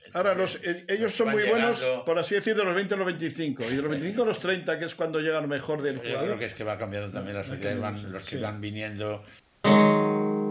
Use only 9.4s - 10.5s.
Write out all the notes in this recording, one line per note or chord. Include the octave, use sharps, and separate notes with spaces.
D#3 F#3 G#3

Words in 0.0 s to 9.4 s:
Ahora, los, eh, ellos son muy buenos, por así decir, de los 20 a los 25. Y de los 25 a los 30, que es cuando llega lo mejor del jugador. Yo creo que es que va cambiando también la sociedad. los que van viniendo,